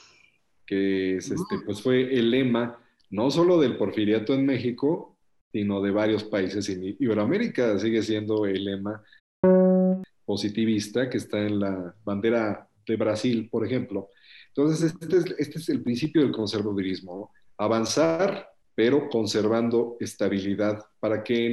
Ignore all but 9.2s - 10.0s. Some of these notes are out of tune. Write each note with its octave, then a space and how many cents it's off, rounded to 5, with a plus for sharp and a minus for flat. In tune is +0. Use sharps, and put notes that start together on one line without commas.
F#3 +5